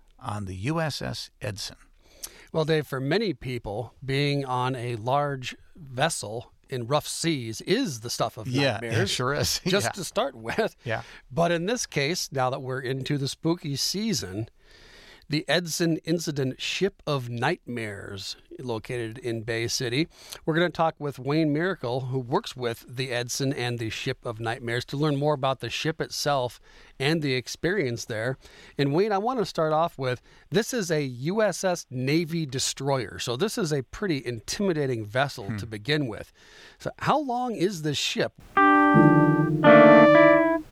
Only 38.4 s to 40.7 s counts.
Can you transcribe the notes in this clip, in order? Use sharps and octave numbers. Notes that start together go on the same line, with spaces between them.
D4 G4
D3 D#3 F3
A3 A#3 D4 D#4 D5
E4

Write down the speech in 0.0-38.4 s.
on the USS Edson. Well, Dave, for many people, being on a large vessel in rough seas is the stuff of yeah, nightmares. it sure is. Just yeah. to start with. Yeah. But in this case, now that we're into the spooky season, the Edson Incident Ship of Nightmares, located in Bay City. We're going to talk with Wayne Miracle, who works with the Edson and the Ship of Nightmares, to learn more about the ship itself and the experience there. And Wayne, I want to start off with this is a USS Navy destroyer. So this is a pretty intimidating vessel hmm. to begin with. So, how long is this ship?